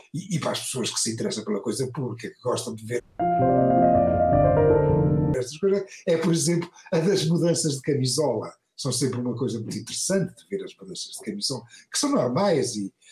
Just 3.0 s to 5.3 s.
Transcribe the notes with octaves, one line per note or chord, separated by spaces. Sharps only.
F3 F5
C3 C5
D5
A#3 D#5
F5
F3
D#5
F2 D5
F5
F2
D#5
G1 D5
C5
G1
A#4
D3 A4
F1
F1